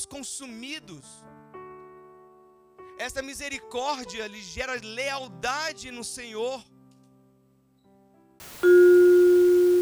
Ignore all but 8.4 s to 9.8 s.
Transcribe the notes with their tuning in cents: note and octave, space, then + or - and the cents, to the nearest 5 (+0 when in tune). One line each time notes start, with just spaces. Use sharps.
F4 +35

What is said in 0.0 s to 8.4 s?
consumidos. Essa misericórdia lhe gera lealdade no Senhor.